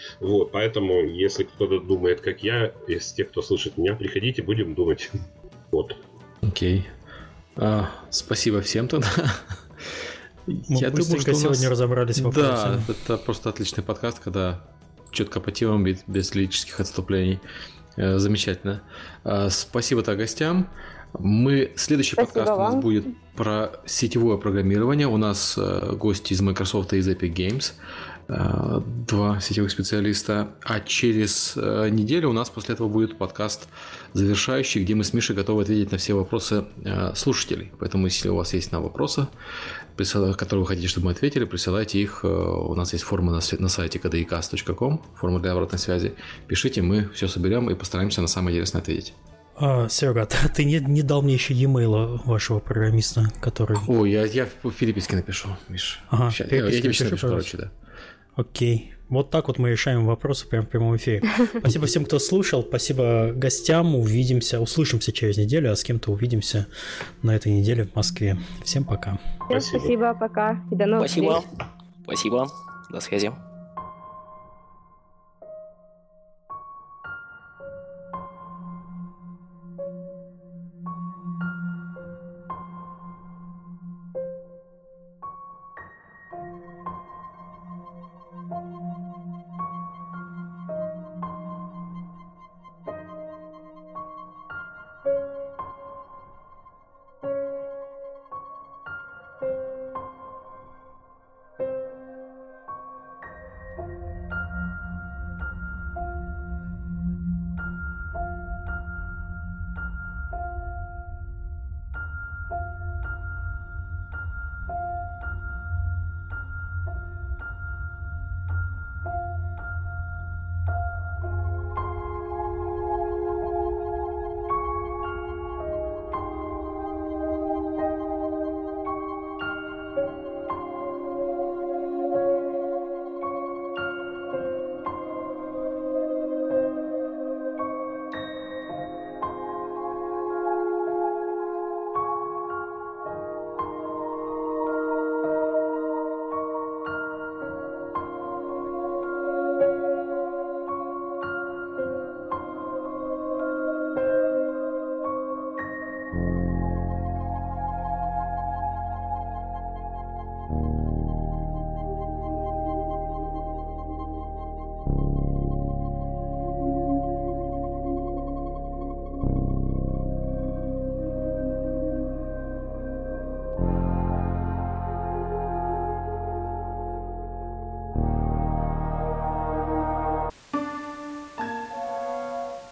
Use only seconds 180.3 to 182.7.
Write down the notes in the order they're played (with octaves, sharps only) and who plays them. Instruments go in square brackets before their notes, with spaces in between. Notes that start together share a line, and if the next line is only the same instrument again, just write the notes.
[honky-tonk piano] D4
[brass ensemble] A#3 [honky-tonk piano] A5 G#6
[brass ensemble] B3 C#5 F5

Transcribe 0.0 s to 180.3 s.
Вот, поэтому, если кто-то думает, как я, из тех, кто слышит меня, приходите, будем думать. Вот. Окей. Okay. А, спасибо всем тогда. Мы я думаю, что сегодня нас... разобрались в Да, это просто отличный подкаст, когда четко по темам, без, лирических отступлений. Э, замечательно. Э, спасибо-то гостям. Мы следующий Спасибо подкаст вам. у нас будет про сетевое программирование. У нас э, гости из Microsoft и из Epic Games. Э, два сетевых специалиста. А через э, неделю у нас после этого будет подкаст завершающий, где мы с Мишей готовы ответить на все вопросы слушателей. Поэтому, если у вас есть на вопросы, которые вы хотите, чтобы мы ответили, присылайте их. У нас есть форма на сайте kdicast.com, форма для обратной связи. Пишите, мы все соберем и постараемся на самое интересное ответить. А, Серега, ты не, не дал мне еще e-mail вашего программиста, который... О, я, я в переписке напишу, Миш. Ага, Сейчас, я, я тебе сейчас напишу, короче, да. Окей. Вот так вот мы решаем вопросы прямо в прямом эфире. Спасибо всем, кто слушал. Спасибо гостям. Увидимся, услышимся через неделю, а с кем-то увидимся на этой неделе в Москве. Всем пока. Спасибо, спасибо пока. И до новых Спасибо. Встреч. Спасибо. До связи.